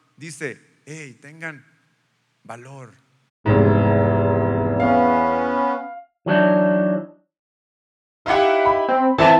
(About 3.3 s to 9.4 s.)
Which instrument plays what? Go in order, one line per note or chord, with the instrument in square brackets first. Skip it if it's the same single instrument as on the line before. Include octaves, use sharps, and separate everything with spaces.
[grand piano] F1 G#2 [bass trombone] E2
[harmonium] B3 C#4 [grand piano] F5
[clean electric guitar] E3 F#3 D4 D#4
[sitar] D#4 E4 G4 [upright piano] F5 F#5
[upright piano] B5
[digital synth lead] C4
[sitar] A2 [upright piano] E3 C4 E4 [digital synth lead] A5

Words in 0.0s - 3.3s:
dice, hey, tengan valor,